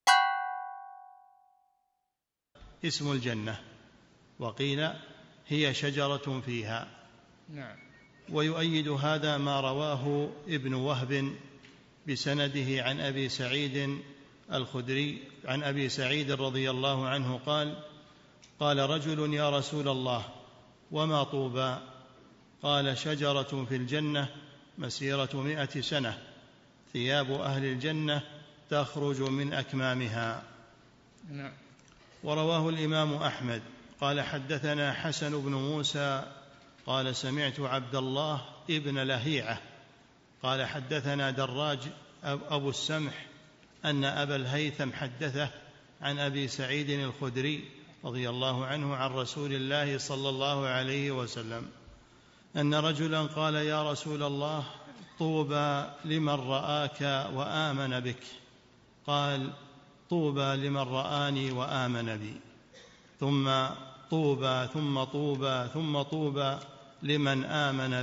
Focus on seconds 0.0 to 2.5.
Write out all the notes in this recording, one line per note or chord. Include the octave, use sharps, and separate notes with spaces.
F#5 G5 B5 C#6 F#6 G6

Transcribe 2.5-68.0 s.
اسم الجنة وقيل هي شجرة فيها. نعم. ويؤيد هذا ما رواه ابن وهب بسنده عن أبي سعيد الخدري عن أبي سعيد رضي الله عنه قال قال رجل يا رسول الله وما طوبى؟ قال شجرة في الجنة مسيرة مائه سنة. ثياب أهل الجنة تخرج من أكمامها. نعم. ورواه الإمام أحمد. قال حدثنا حسن بن موسى. قال سمعت عبد الله ابن لهيعة. قال حدثنا دراج أبو السمح أن أبا الهيثم حدثه عن أبي سعيد الخدري رضي الله عنه عن رسول الله صلى الله عليه وسلم أن رجلا قال يا رسول الله طوبى لمن رآك وآمن بك. قال طوبى لمن رآني وآمن بي. ثم طوبى ثم طوبى ثم طوبى لمن آمن